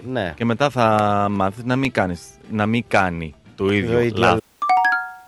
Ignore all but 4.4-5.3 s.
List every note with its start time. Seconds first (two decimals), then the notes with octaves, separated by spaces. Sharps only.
4.62 D6
4.69 F#5
4.77 A#5
4.85 G#6
4.92 F6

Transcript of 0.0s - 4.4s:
Ναι. Και μετά θα μάθεις να μην, κάνεις, να μην κάνει το ίδιο, Το ίδιο λάθος,